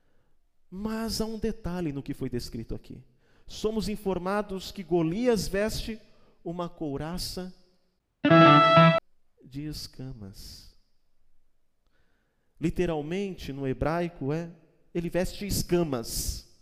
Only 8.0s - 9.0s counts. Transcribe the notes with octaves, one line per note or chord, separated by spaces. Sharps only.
D4
E3 E4 E5
E4
D3 D4
E3 E4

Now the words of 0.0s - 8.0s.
Mas há um detalhe no que foi descrito aqui somos informados que Golias veste uma couraça